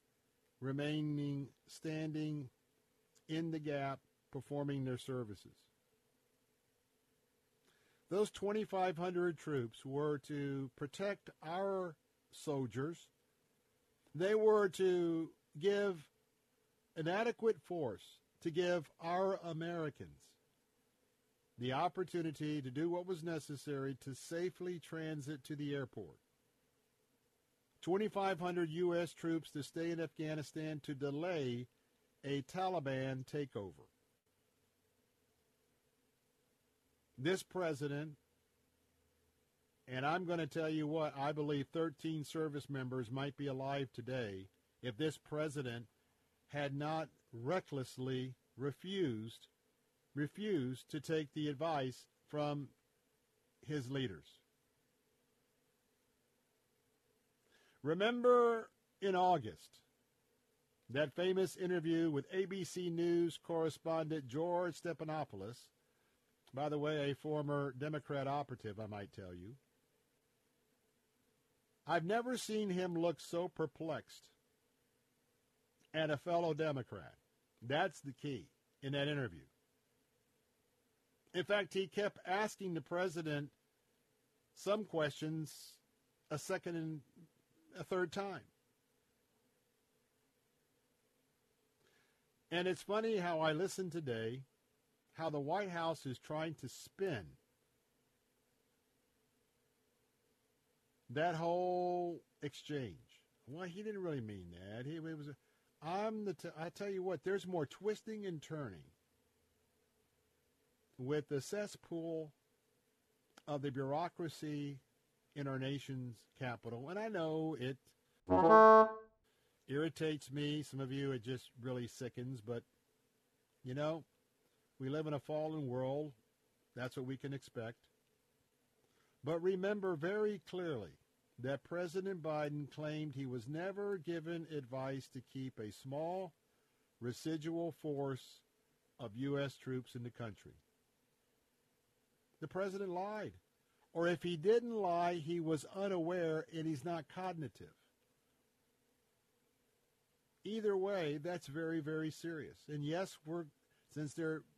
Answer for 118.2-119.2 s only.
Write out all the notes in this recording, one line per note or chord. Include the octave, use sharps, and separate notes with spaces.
F#2
F#3
E3
A3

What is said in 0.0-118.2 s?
remaining standing in the gap performing their services. Those 2,500 troops were to protect our soldiers. They were to give an adequate force to give our Americans the opportunity to do what was necessary to safely transit to the airport. 2,500 U.S. troops to stay in Afghanistan to delay a Taliban takeover. This president, and I'm going to tell you what, I believe 13 service members might be alive today if this president had not recklessly refused refused to take the advice from his leaders. Remember in August that famous interview with ABC News correspondent George Stephanopoulos, by the way, a former Democrat operative, I might tell you. I've never seen him look so perplexed at a fellow Democrat. That's the key in that interview. In fact, he kept asking the president some questions a second and a third time. And it's funny how I listen today, how the White House is trying to spin that whole exchange. Well, he didn't really mean that. He was. I'm the. T- I tell you what. There's more twisting and turning with the cesspool of the bureaucracy in our nation's capital. And I know it